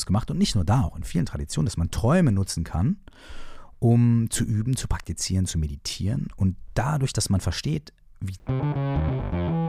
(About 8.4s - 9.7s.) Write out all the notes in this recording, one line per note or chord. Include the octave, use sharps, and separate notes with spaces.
C3
D3
C#3
D#2
C3
G1
F2
E3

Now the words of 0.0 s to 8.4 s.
gemacht und nicht nur da, auch in vielen Traditionen, dass man Träume nutzen kann, um zu üben, zu praktizieren, zu meditieren. Und dadurch, dass man versteht, wie